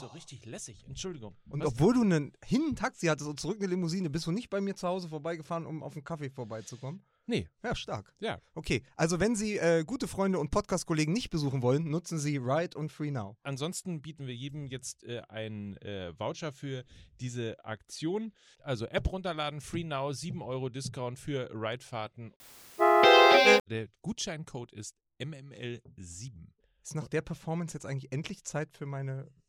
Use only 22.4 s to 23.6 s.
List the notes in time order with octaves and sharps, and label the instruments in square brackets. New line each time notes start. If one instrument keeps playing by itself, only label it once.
[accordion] F4 G#4 E5
[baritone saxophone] G4 [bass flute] B4 [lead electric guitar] C5
[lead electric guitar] C5 G5 [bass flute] C#5
[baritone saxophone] G#3 [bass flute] B4